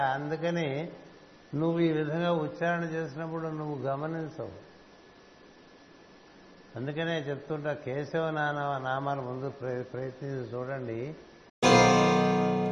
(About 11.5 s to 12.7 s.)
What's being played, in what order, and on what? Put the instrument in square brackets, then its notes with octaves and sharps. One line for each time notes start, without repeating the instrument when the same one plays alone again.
[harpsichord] B1 D#3 B3 F4 C5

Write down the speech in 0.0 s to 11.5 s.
అందుకని నువ్వు ఈ విధంగా ఉచ్చారణ చేసినప్పుడు నువ్వు గమనించవు. అందుకనే చెప్తుంటా కేశవ నానవ నామాలు ముందు ప్రయత్నించి చూడండి.